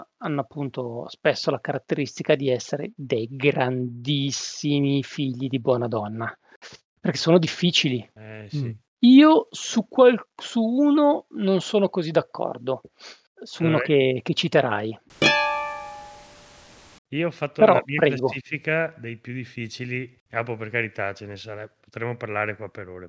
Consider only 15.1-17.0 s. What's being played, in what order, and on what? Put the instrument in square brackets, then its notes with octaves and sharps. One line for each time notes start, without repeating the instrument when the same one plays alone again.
[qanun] D5 G#5 A5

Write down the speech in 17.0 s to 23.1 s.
Io ho fatto Però, la mia prego. classifica dei più difficili, capo per carità ce ne sarebbe, potremmo parlare qua per ore,